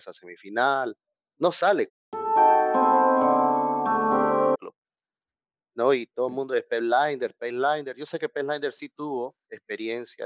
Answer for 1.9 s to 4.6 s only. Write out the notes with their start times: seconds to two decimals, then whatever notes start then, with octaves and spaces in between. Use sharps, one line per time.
2.13 A4
2.36 D#4 F#4 G5 A5
2.74 B3 C4 G#5
3.17 D3 C#6
3.86 A3
4.11 D3 C4 G4 A#4